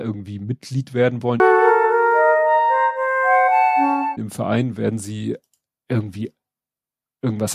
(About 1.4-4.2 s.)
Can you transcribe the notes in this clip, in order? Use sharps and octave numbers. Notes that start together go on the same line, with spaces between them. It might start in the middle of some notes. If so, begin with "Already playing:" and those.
Already playing: F#4 A4
A#4
A#4
D#5
A#5
C5
C5
F#5
A5
C#4